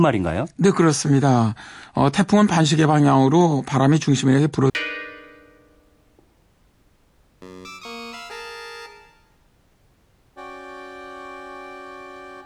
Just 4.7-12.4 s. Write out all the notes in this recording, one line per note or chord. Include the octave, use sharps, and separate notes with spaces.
D4 D#4 G#4 A#4 B4
F#2
D6 E6
A#3 C#6 D#6
F5 B5 E6
G#4 A#4 A5
C#4 F#4 D5 G5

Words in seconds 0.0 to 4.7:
말인가요? 네 그렇습니다. 어, 태풍은 반시계 방향으로 바람이 중심에 불어